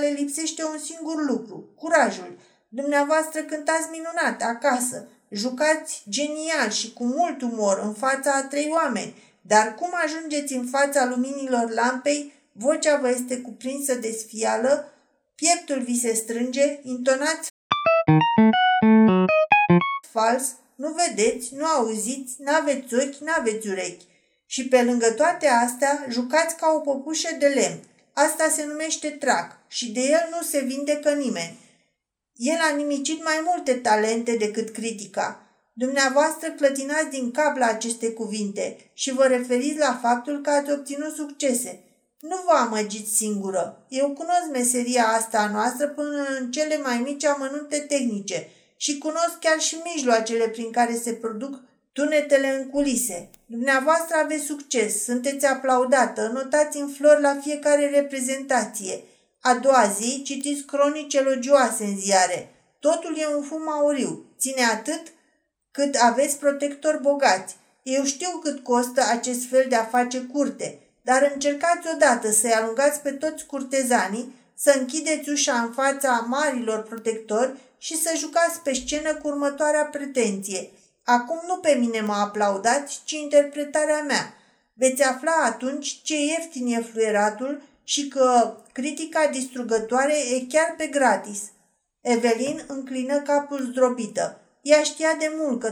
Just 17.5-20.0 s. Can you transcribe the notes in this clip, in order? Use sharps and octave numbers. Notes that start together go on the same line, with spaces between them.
D6
E5
D#3
A#5
A3
F#5
A3
F#3
D#5
G#5
F3
C#6